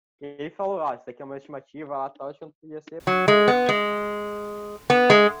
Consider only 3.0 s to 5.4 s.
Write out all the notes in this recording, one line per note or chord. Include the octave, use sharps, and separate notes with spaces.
F#3
G#3
B3
G#3
B3
G#3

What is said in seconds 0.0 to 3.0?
E ele falou, ah, isso daqui é uma estimativa lá, tal, de quanto podia ser